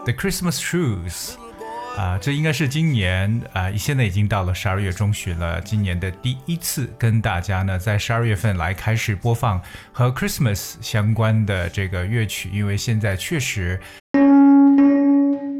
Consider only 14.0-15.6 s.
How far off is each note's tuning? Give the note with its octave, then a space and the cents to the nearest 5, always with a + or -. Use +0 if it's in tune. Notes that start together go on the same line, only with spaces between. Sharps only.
C#4 +10
C#4 +25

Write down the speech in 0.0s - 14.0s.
The Christmas Shoes，啊、这应该是今年啊、现在已经到了十二月中旬了。今年的第一次跟大家呢，在十二月份来开始播放和 Christmas 相关的这个乐曲，因为现在确实